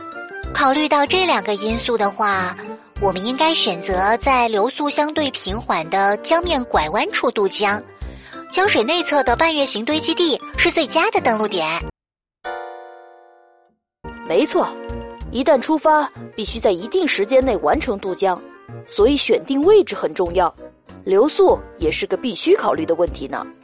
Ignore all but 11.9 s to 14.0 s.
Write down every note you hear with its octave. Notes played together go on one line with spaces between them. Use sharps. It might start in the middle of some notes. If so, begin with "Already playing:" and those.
F4 G#4 A#4 B4 D5 F#5